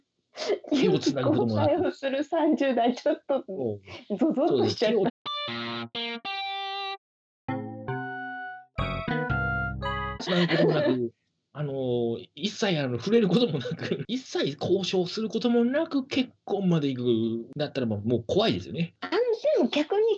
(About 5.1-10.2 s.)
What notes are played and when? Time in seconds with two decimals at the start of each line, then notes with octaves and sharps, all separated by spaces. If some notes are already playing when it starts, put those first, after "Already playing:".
5.27 D5
5.48 A#2
5.95 A#3
6.25 G4
7.48 A2 C#3 C4
7.88 C3 F#5
8.78 F1 F#2 E5 C#6 D#6 D7
9.08 D3 D#3 A#3 B3 B4
9.29 C2 G#2 F5
9.82 G#4 C#5 B5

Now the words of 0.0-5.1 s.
手をつなぐこともなくする30代、ちょっと、ゾゾッ。としちゃう手を。